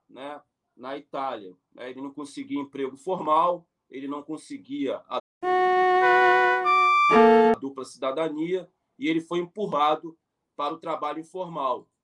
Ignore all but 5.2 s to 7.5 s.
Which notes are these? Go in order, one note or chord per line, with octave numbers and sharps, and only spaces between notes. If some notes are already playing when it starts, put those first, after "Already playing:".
F#4
B4
D6
A#3 A4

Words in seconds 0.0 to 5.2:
né, na Itália. Ele não conseguia emprego formal, ele não conseguia a